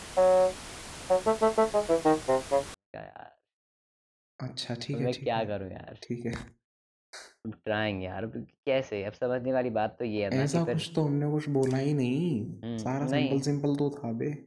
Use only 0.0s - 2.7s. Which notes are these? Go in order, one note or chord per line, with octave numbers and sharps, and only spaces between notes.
F#3
F#3
A3
A3
A3
G#3
E3
D#3
C3
C#3